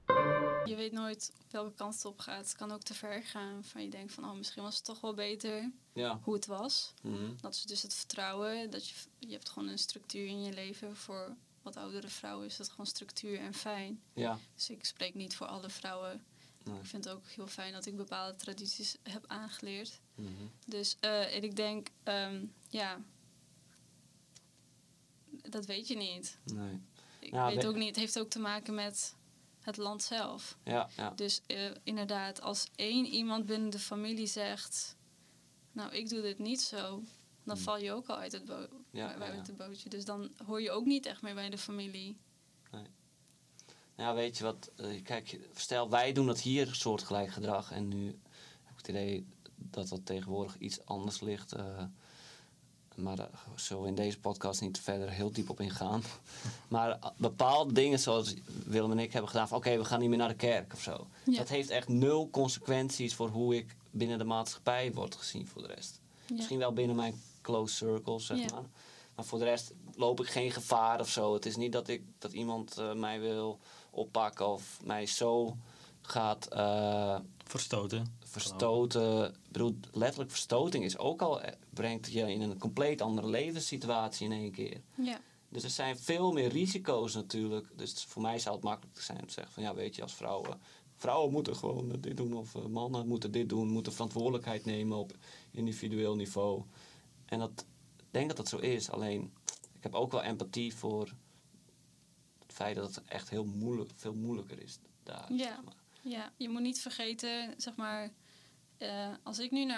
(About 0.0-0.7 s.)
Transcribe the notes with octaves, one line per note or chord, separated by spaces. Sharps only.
C5
D3 D5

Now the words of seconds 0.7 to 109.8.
Je weet nooit op welke kant het op gaat. Het kan ook te ver gaan. Van je denkt van, oh, misschien was het toch wel beter Ja. hoe het was. Mhm. Dat is dus het vertrouwen. Dat je, je hebt gewoon een structuur in je leven. Voor wat oudere vrouwen is dat gewoon structuur en fijn. Ja. Dus ik spreek niet voor alle vrouwen. Nee. Ik vind het ook heel fijn dat ik bepaalde tradities heb aangeleerd. Mhm. Dus eh, en ik denk, ehm, ja, dat weet je niet. Nee. Ik Ja, weet we- ook niet. Het heeft ook te maken met het land zelf. Ja, ja. Dus eh, inderdaad, als één iemand binnen de familie zegt... nou, ik doe dit niet zo... dan val je ook al uit het, bo Ja, uit ja, ja. het bootje. Dus dan hoor je ook niet echt meer bij de familie. Ja, weet je wat? eh, Kijk, stel wij doen dat hier soortgelijk gedrag. En nu heb ik het idee dat dat tegenwoordig iets anders ligt. eh, maar daar zullen we in deze podcast niet verder heel diep op ingaan. maar eh, bepaalde dingen zoals Willem en ik hebben gedaan. van Oké, we gaan niet meer naar de kerk of zo. Ja. Dat heeft echt nul consequenties voor hoe ik binnen de maatschappij word gezien voor de rest. Ja. Misschien wel binnen mijn close circle, zeg Ja. maar. Maar voor de rest loop ik geen gevaar of zo. Het is niet dat, ik, dat iemand eh, mij wil oppakken of mij zo gaat eh, Verstoten. verstoten. Ik bedoel, letterlijk verstoting is ook al, eh, brengt je in een compleet andere levenssituatie in één keer. Ja, Dus er zijn veel meer risico's natuurlijk. Dus voor mij zou het makkelijk zijn om te zeggen van ja, weet je, als vrouwen. Vrouwen moeten gewoon dit doen of eh, mannen moeten dit doen, moeten verantwoordelijkheid nemen op individueel niveau. En dat, ik denk dat dat zo is. Alleen, ik heb ook wel empathie voor het feit dat het echt heel moeilijk, veel moeilijker is daar. Ja. zeg maar. Ja, je moet niet vergeten, zeg maar... eh, als ik nu naar